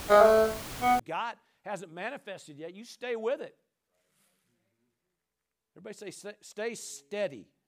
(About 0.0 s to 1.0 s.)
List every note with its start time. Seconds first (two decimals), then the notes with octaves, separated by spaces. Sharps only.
0.09 G#3
0.21 A3
0.82 B3